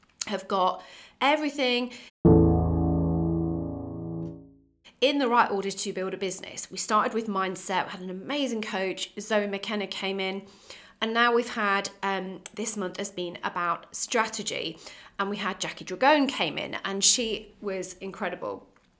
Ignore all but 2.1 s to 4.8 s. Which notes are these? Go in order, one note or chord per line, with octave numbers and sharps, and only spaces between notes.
A1 E2 A4